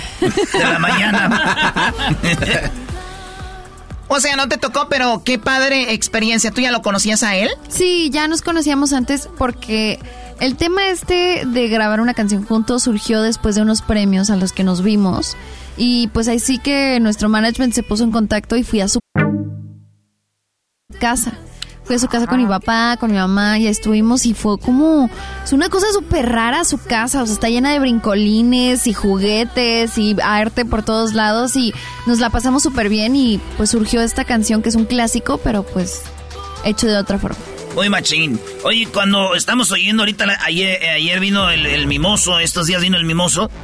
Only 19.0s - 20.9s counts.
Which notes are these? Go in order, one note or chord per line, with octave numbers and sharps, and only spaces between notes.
G#2 D#3 D4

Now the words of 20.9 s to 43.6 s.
casa. Fui a su casa con mi papá, con mi mamá, y ahí estuvimos y fue como... Es una cosa súper rara su casa, o sea, está llena de brincolines y juguetes y arte por todos lados y nos la pasamos súper bien y pues surgió esta canción que es un clásico, pero pues hecho de otra forma. Muy machín. Oye, cuando estamos oyendo ahorita, la- ayer, eh, ayer vino el, el mimoso, estos días vino el mimoso.